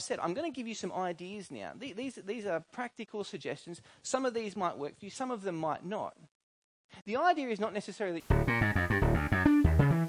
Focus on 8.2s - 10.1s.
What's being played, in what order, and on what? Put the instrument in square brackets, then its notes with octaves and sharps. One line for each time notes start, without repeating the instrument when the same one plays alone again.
[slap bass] D1
A#2
G#2
F2
G2
D1
D2
F#2
D4
D#2
C#3
E3